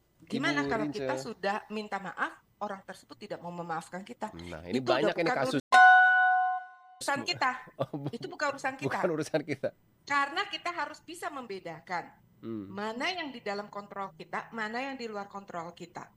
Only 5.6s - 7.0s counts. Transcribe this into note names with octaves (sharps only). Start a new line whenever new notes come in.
F#5 C6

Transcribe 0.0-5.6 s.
gimana Ibu kalau Rince. kita sudah minta maaf orang tersebut tidak mau memaafkan kita. Nah, ini itu banyak ini kasus.